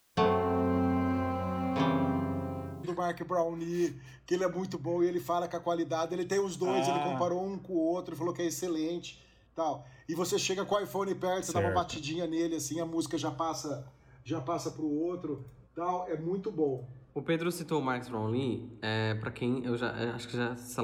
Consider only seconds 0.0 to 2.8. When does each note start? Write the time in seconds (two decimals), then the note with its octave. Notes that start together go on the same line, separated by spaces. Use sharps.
0.17 F#2 F#3 A3 C4 F#5
1.76 C#3 E3 G3